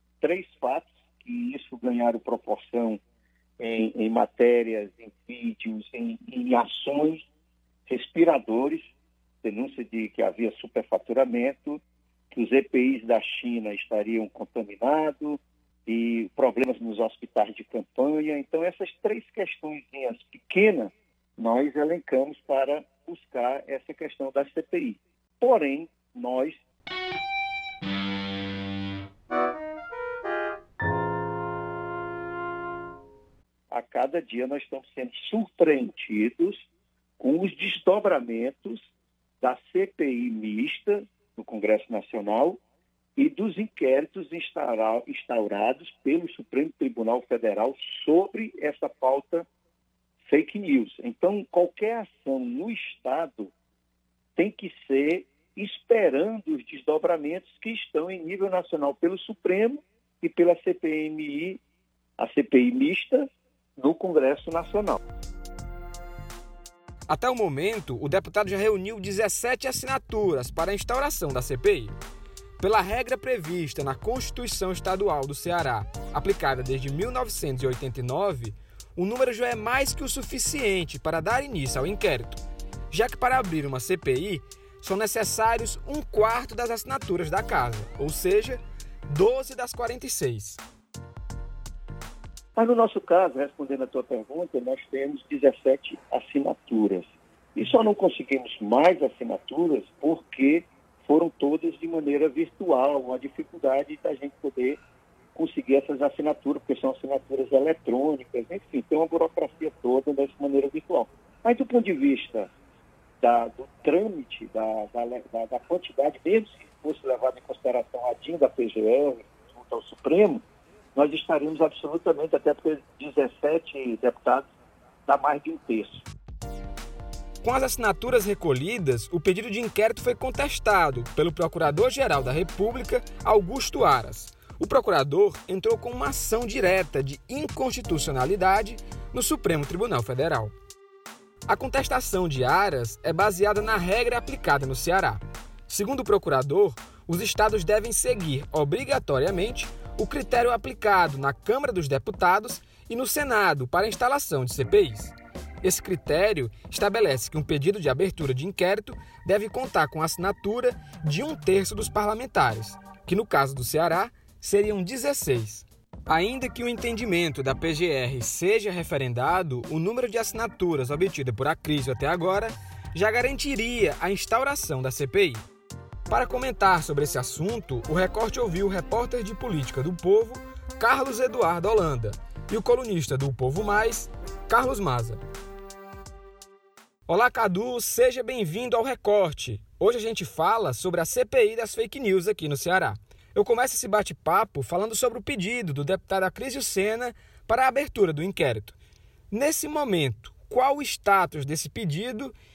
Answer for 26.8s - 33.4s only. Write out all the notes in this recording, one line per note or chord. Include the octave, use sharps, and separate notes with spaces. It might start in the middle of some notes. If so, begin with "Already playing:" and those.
F#4 F#5
G5
G2
B3 E4 F#4 D5 F#5
D#4
F5
A#4 B4
F4 G4 G#4 D#5
A1 F4 G#4 C5 A#5 A6